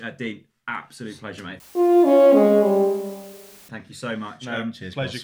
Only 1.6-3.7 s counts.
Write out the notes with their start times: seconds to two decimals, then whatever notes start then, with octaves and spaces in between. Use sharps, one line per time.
1.75 F4
2.04 C#4
2.34 G#3
2.63 G3